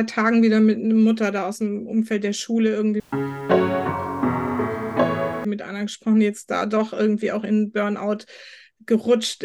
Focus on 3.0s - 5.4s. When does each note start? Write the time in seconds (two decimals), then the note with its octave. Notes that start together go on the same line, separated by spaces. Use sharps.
3.12 C#3
3.49 F#3 A3 F#4 C#5
3.86 F#1
4.23 E2 B2
4.59 A2
4.96 E3 B3 E4 C#5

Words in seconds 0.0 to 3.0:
Tagen wieder mit einer Mutter da aus dem Umfeld der Schule irgendwie